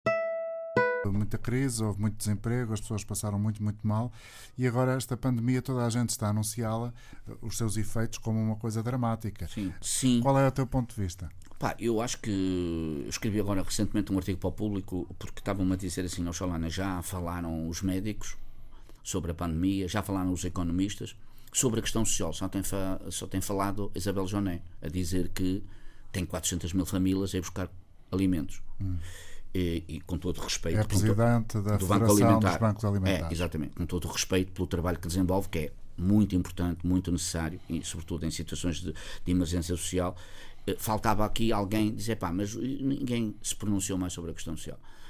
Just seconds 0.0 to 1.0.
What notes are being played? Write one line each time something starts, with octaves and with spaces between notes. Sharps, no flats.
E5
B4